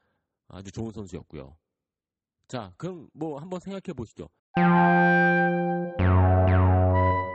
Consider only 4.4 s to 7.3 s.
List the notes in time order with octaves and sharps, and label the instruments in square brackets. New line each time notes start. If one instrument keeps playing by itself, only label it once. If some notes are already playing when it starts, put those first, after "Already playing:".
[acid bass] F3 [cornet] G5
[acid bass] F#2 [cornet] A3
[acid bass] F#2
[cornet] B5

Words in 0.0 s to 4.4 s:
아주 좋은 선수였고요. 자, 그럼 뭐 한번 생각해 보시죠.